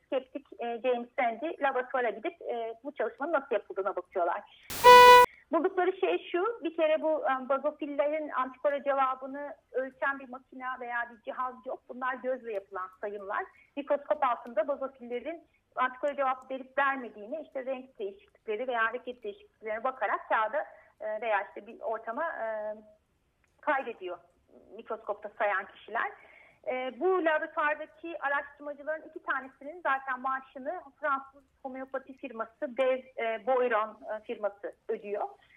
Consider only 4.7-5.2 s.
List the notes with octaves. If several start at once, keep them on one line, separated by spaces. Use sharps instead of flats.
B4